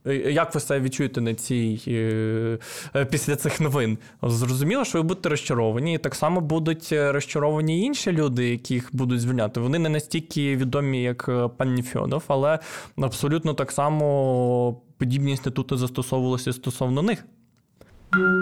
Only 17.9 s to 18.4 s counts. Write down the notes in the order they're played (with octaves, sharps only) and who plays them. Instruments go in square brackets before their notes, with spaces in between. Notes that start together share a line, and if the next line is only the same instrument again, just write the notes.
[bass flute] F#3 [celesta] F6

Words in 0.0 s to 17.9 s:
як ви себе відчуєте на цій після цих новин? Зрозуміло, що ви будете розчаровані, і так само будуть розчаровані інші люди, яких будуть звільняти. Вони не настільки відомі, як пан Ніфьодов, але абсолютно так само подібні інститути застосовувалися стосовно них.